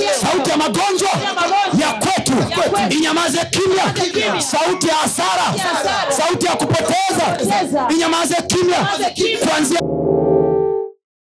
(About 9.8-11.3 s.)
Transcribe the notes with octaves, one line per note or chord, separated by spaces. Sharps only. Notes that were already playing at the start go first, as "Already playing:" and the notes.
Already playing: D#2 C#3 E3
G4 A4